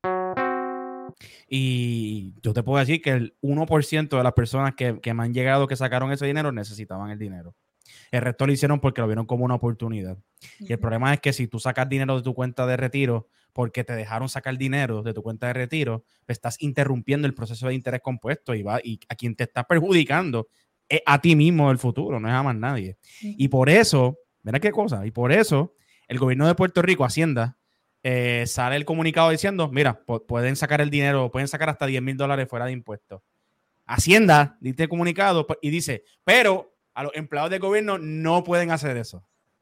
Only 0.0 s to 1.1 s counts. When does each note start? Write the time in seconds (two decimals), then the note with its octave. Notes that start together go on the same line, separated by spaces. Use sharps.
0.04 F#3
0.37 C4 F#4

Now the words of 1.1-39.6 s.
Y yo te puedo decir que el 1% de las personas que, que me han llegado que sacaron ese dinero necesitaban el dinero. El resto lo hicieron porque lo vieron como una oportunidad. Y el problema es que si tú sacas dinero de tu cuenta de retiro porque te dejaron sacar dinero de tu cuenta de retiro, estás interrumpiendo el proceso de interés compuesto y, va, y a quien te está perjudicando es a ti mismo el futuro, no es a más nadie. Y por eso, mira qué cosa, y por eso el gobierno de Puerto Rico, Hacienda, eh, sale el comunicado diciendo, mira, pueden sacar el dinero, pueden sacar hasta 10 mil dólares fuera de impuestos. Hacienda dice comunicado y dice, pero a los empleados del gobierno no pueden hacer eso.